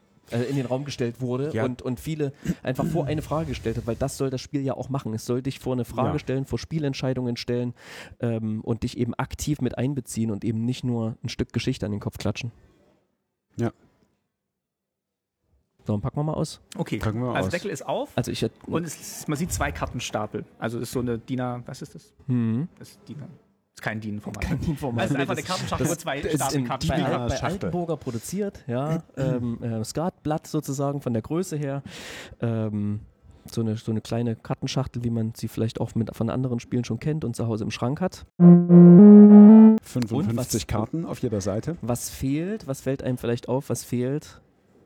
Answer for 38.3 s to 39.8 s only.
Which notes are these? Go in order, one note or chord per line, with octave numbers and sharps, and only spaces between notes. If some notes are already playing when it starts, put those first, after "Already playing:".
F3
F3
G#3
G#3
A3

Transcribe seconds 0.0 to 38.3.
Äh, in den Raum gestellt wurde Ja. und, und viele einfach vor eine Frage gestellt hat, weil das soll das Spiel ja auch machen. Es soll dich vor eine Frage Ja. stellen, vor Spielentscheidungen stellen ähm, und dich eben aktiv mit einbeziehen und eben nicht nur ein Stück Geschichte an den Kopf klatschen. Ja. So, dann packen wir mal aus. Okay. Packen wir also aus. Deckel ist auf Also ich und es, man sieht zwei Kartenstapel. Also ist so eine DIN A, was ist das? Hm. Das ist DIN A. Ist kein DIN-Format. Format. Also einfach eine Kartenschachtel, wo das- zwei Das ist in, bei, Stapelkarten A Al- bei. Altenburger produziert, ja. ähm, äh, Skatblatt sozusagen von der Größe her. Ähm, so eine, so eine kleine Kartenschachtel, wie man sie vielleicht auch mit, von anderen Spielen schon kennt und zu Hause im Schrank hat.